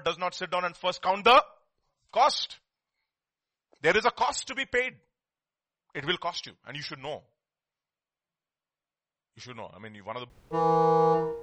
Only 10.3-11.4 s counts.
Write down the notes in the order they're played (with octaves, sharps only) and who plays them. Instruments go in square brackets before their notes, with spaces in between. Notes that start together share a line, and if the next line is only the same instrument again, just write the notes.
[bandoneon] E3 [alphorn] A#4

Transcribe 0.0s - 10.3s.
does not sit down and first count the cost? There is a cost to be paid. It will cost you and you should know. You should know. I mean, one of the